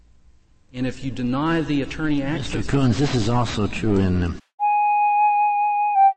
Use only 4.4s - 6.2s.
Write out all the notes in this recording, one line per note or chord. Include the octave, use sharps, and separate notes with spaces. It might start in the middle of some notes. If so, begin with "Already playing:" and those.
G#5
G5